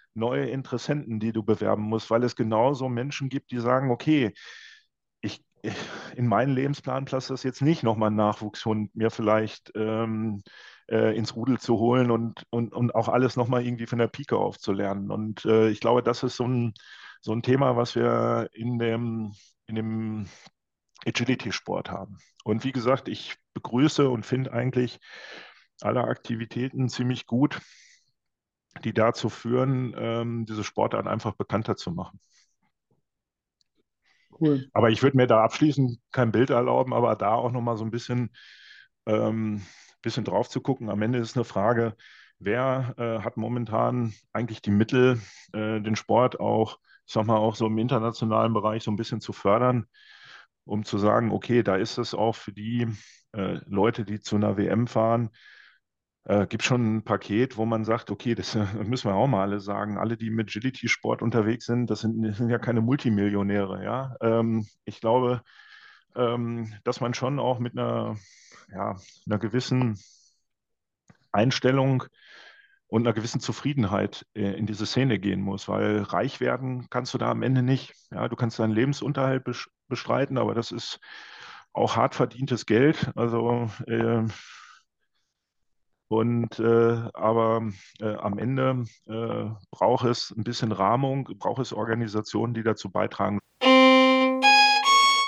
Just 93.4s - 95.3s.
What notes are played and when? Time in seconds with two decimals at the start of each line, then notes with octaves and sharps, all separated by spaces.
93.61 C4
94.42 G#5
94.84 C#6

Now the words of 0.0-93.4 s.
neue Interessenten, die du bewerben musst, weil es genauso Menschen gibt, die sagen, okay, in meinen Lebensplan passt das jetzt nicht, nochmal einen Nachwuchshund mir vielleicht ähm, äh, ins Rudel zu holen und, und, und auch alles nochmal irgendwie von der Pike aufzulernen. Und äh, ich glaube, das ist so ein, so ein Thema, was wir in dem, in dem Agility-Sport haben. Und wie gesagt, ich begrüße und finde eigentlich alle Aktivitäten ziemlich gut, die dazu führen, ähm, diese Sportart einfach bekannter zu machen. Cool. Aber ich würde mir da abschließend kein Bild erlauben, aber da auch nochmal so ein bisschen, ähm, bisschen drauf zu gucken. Am Ende ist eine Frage, wer äh, hat momentan eigentlich die Mittel, äh, den Sport auch, ich sag mal, auch so im internationalen Bereich so ein bisschen zu fördern, um zu sagen, okay, da ist es auch für die äh, Leute, die zu einer WM fahren, äh, gibt schon ein Paket, wo man sagt, okay, das müssen wir auch mal alle sagen. Alle, die mit Agility-Sport unterwegs sind, das sind, das sind, ja keine Multimillionäre. Ja? Ähm, ich glaube, ähm, dass man schon auch mit einer, ja, einer gewissen Einstellung und einer gewissen Zufriedenheit äh, in diese Szene gehen muss, weil reich werden kannst du da am Ende nicht. Ja, du kannst deinen Lebensunterhalt bestreiten, aber das ist auch hart verdientes Geld. Also äh, und äh, aber äh, am Ende äh, braucht es ein bisschen Rahmung, braucht es Organisationen, die dazu beitragen.